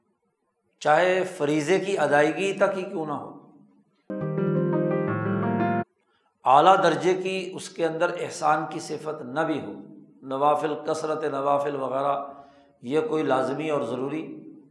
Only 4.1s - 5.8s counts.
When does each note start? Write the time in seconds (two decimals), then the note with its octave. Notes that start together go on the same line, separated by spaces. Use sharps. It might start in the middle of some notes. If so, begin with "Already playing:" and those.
Already playing: G3 C4 D#4
4.21 D#3 G4
4.37 F3 G3
4.47 D#3
4.55 F3 C4
4.73 D#4
4.91 G4
5.07 A2 A3
5.25 G3
5.42 A#3
5.60 F4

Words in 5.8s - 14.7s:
اعلیٰ درجے کی اس کے اندر احسان کی صفت نہ بھی ہو، نوافل کثرت، نوافل وغیرہ، یہ کوئی لازمی اور ضروری